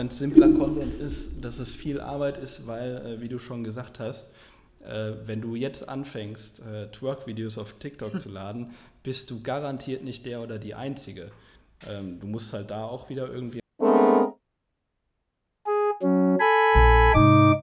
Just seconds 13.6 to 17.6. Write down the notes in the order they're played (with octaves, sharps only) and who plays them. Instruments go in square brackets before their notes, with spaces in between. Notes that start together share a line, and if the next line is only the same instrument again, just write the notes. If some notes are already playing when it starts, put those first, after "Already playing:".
[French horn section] G#3 A3 B3 C4 D4 A#4
[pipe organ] G#4
F#3 C#4
A4 G#5 B5
[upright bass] A#1
[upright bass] G#2 C3 [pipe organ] D#4 D6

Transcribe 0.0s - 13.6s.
wenn es simpler Content ist, dass es viel Arbeit ist, weil, äh, wie du schon gesagt hast, äh, wenn du jetzt anfängst, äh, Twerk-Videos auf TikTok zu laden, bist du garantiert nicht der oder die Einzige. Ähm, du musst halt da auch wieder irgendwie